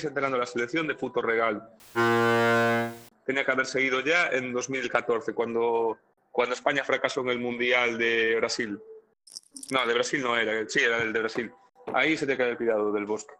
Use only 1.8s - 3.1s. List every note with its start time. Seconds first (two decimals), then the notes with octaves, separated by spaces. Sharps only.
1.97 A#2